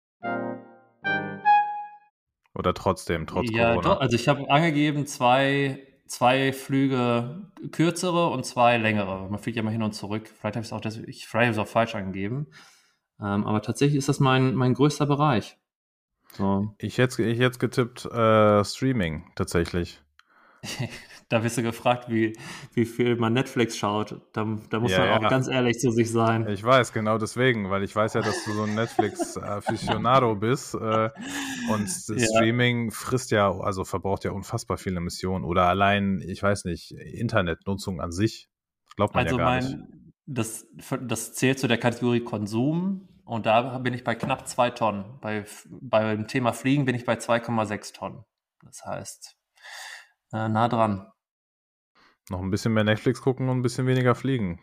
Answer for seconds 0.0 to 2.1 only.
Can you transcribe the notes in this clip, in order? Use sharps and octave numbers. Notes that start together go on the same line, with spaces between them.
A#2 G3 C4 D#4 F5
G#2 D#3 G3 D4 G5
G#5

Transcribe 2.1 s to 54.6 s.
Oder trotzdem, trotz ja, Corona? Doch, also ich habe angegeben, zwei, zwei Flüge kürzere und zwei längere. Man fliegt ja mal hin und zurück. Vielleicht habe ich es auch, ich, vielleicht habe auch falsch angegeben. Ähm, aber tatsächlich ist das mein, mein größter Bereich. So. Ich hätte ich hätte getippt äh, Streaming tatsächlich. da wirst du gefragt, wie, wie viel man Netflix schaut. Da, da muss ja, man auch ja. ganz ehrlich zu sich sein. Ich weiß, genau deswegen, weil ich weiß ja, dass du so ein Netflix-Aficionado bist. Äh, und Streaming frisst ja, also verbraucht ja unfassbar viele Emissionen. Oder allein, ich weiß nicht, Internetnutzung an sich. Glaubt man also ja gar mein, nicht. Das, das zählt zu der Kategorie Konsum. Und da bin ich bei knapp zwei Tonnen. Bei, beim Thema Fliegen bin ich bei 2,6 Tonnen. Das heißt, äh, nah dran. Noch ein bisschen mehr Netflix gucken und ein bisschen weniger fliegen.